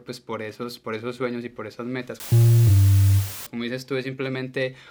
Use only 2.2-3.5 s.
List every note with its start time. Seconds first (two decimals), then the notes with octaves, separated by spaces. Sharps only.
2.32 A#2
2.67 G2